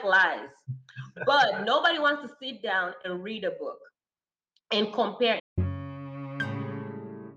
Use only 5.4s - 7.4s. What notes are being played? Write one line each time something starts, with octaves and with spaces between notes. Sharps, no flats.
F#2 C#3
A2 G3 G#3 G6